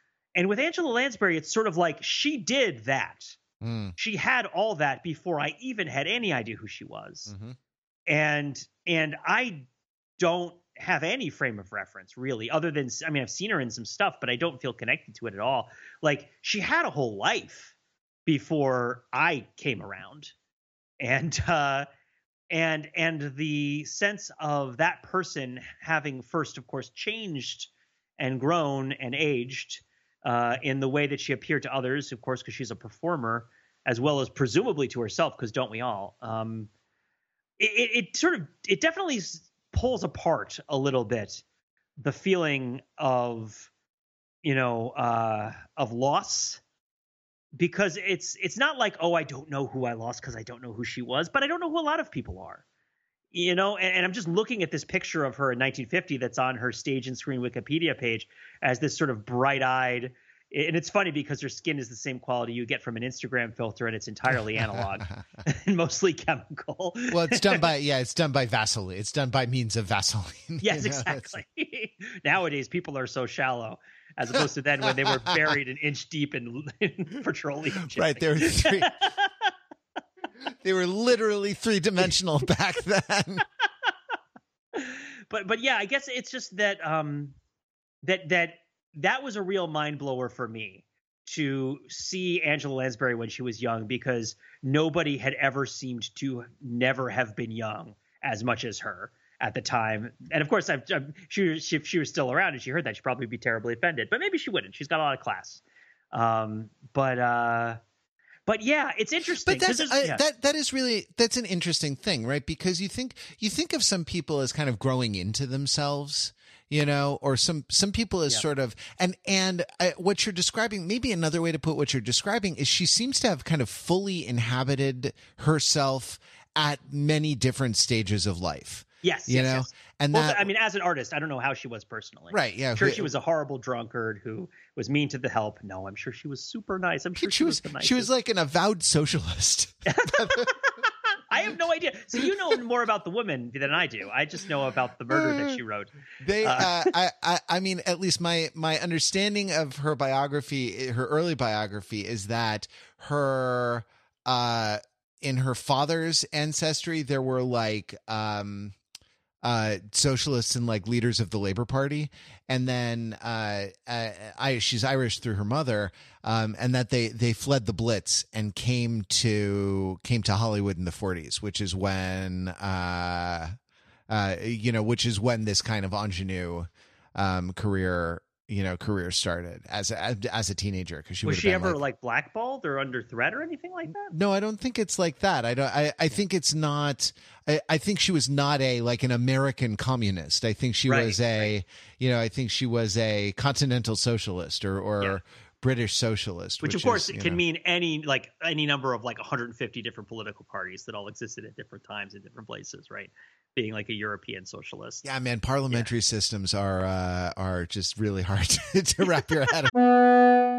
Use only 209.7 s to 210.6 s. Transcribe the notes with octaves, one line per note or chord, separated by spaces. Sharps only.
B3